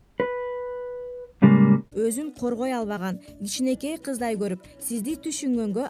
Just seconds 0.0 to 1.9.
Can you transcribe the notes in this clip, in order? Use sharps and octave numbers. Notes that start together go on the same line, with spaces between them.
B4
A2 C#3 G3 G#3 A#3